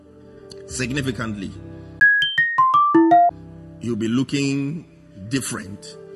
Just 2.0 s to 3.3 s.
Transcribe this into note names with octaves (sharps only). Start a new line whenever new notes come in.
G#6
G7
A#6
C6
D6
E4
F5